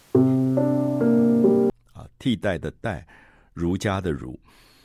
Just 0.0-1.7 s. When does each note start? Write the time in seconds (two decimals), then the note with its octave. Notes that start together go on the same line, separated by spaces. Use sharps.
0.15 C3
0.57 D4
1.01 A#3
1.44 G3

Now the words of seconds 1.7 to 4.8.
啊，替代的代，儒家的儒。